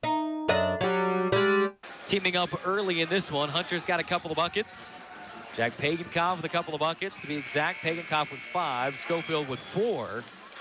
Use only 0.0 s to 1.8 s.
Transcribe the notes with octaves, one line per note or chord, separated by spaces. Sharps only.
D#4
F#2 D4 D#5
F#3 G3
G3 G#3